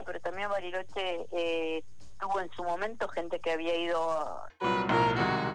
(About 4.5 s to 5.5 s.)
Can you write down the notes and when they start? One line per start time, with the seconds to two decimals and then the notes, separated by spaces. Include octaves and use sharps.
4.61 C2 A#2 F#3 B4
4.89 B1 A2 F3 A#4
5.17 C2 C3 D#3 G#3 F#4